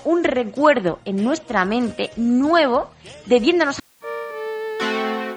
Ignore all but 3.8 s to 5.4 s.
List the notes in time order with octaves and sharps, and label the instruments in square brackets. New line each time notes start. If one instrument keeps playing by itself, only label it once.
[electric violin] A#4 D5
A4
[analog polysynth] A3 C4 F#4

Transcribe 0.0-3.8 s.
un recuerdo en nuestra mente nuevo, debiéndonos